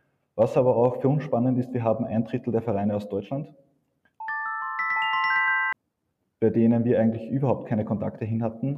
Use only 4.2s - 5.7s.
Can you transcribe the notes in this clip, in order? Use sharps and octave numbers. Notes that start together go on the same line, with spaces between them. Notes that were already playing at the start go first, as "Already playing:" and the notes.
Already playing: A5
D6 A6
E6
C6
E6 B6
B6
A5
F7
C6 B6
B6
G6
B6
G6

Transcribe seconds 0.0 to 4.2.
Was aber auch für uns spannend ist, wir haben ein Drittel der Vereine aus Deutschland,